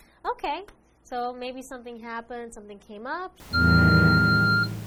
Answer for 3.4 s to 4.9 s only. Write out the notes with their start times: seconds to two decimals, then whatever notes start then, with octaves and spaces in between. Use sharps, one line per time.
3.53 E2 A2 D#3 G3 F6